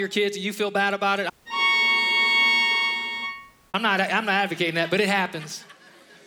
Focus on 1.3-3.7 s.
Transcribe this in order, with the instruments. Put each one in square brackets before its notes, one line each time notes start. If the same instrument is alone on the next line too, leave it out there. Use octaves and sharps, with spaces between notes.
[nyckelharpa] A#5 C#6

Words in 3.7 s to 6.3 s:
I'm not, I'm not advocating that, but it happens.